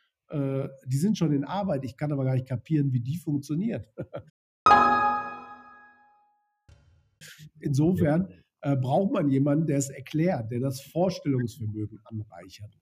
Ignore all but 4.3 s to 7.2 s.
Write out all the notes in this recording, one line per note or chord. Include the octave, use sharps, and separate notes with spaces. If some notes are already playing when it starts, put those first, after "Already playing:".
G#5 D#6